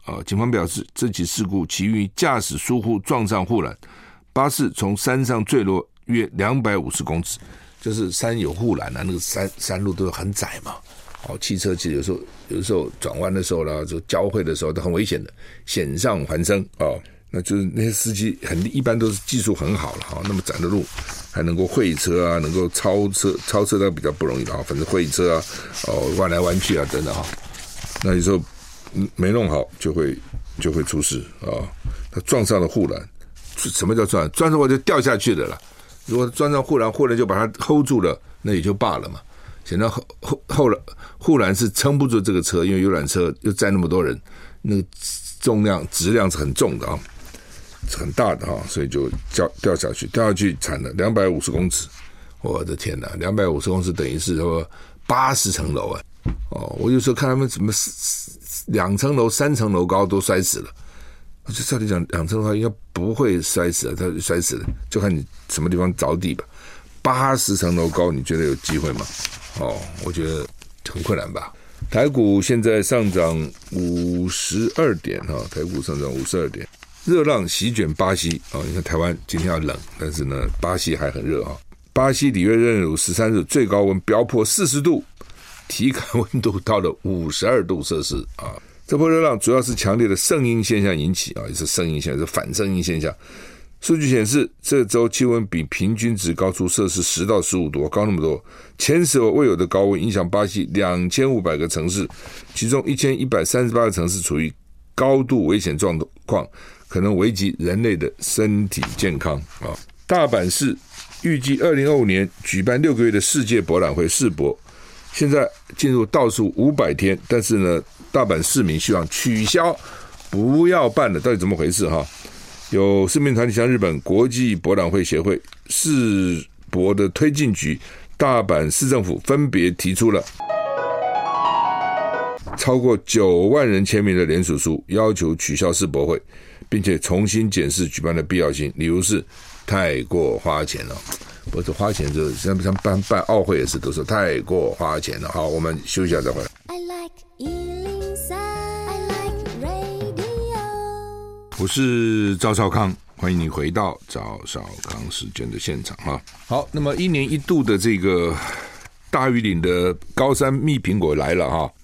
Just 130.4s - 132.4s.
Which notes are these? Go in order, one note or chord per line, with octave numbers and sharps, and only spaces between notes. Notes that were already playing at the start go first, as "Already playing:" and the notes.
Already playing: G#5
D#5
C#5
B4
D#5
F#5
G#5
C#6
B5
A#5
G#5
F#5
F#5
D#5
B4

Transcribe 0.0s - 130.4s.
啊，警方表示，这起事故起于驾驶疏忽撞上护栏，巴士从山上坠落约两百五十公尺。就是山有护栏啊，那个山山路都很窄嘛。哦，汽车其实有时候有时候转弯的时候啦，就交汇的时候都很危险的，险象环生哦。那就是那些司机很一般都是技术很好了哈，那么窄的路还能够会车啊，能够超车超车都比较不容易了哈。反正会车啊，哦弯来弯去啊等等哈。那有时候没弄好就会就会出事啊。他撞上了护栏，什么叫撞？撞上我就掉下去的了。如果撞上护栏，护栏就把它 hold 住了，那也就罢了嘛。显然后后后来护栏是撑不住这个车，因为游览车又载那么多人，那个重量质量是很重的啊，很大的啊，所以就掉掉下去，掉下去惨了，两百五十公尺，我的天哪，两百五十公尺等于是说八十层楼啊！哦，我有时候看他们怎么两层楼、三层楼高都摔死了，我就照理讲两层楼高应该不会摔死啊，他摔死了，就看你什么地方着地吧。八十层楼高，你觉得有机会吗？哦，我觉得很困难吧。台股现在上涨五十二点哈，台股上涨五十二点，热浪席卷巴西啊！你看台湾今天要冷，但是呢，巴西还很热啊。巴西里约热内卢十三日最高温飙破四十度，体感温度到了五十二度摄氏啊！这波热浪主要是强烈的圣音现象引起啊，也是声音现象，是反声音现象。数据显示，这周气温比平均值高出摄氏十到十五度，高那么多，前所未有的高温影响巴西两千五百个城市，其中一千一百三十八个城市处于高度危险状况，可能危及人类的身体健康啊！大阪市预计二零二五年举办六个月的世界博览会世博，现在进入倒数五百天，但是呢，大阪市民希望取消，不要办了，到底怎么回事哈？有市民团体向日本国际博览会协会、世博的推进局、大阪市政府分别提出了